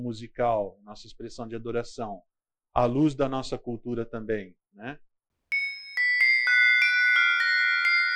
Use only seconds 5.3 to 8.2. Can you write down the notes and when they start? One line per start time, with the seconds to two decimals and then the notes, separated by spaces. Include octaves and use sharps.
5.52 C#7
5.97 B6
6.21 C7
6.47 F#6
6.82 D7
7.16 F6
7.40 A#6
7.85 C7